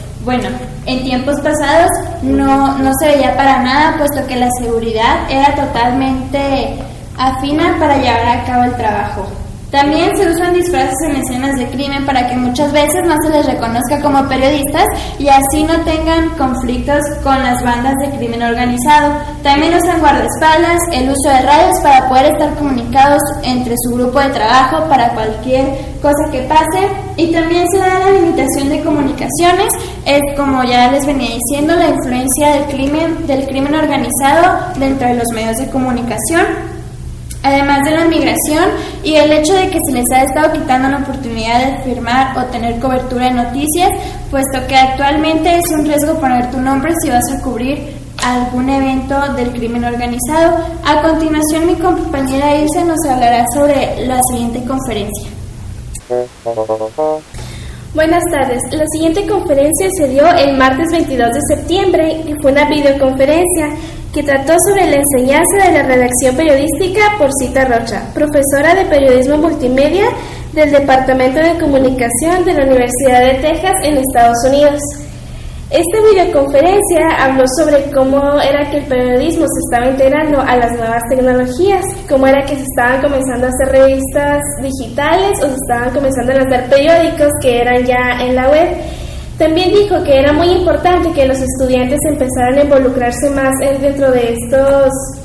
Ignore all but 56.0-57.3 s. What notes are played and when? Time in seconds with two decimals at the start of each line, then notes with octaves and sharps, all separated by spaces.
56.10 B2
56.46 A#2
56.57 A2
56.69 A2
56.80 A2
56.98 D#3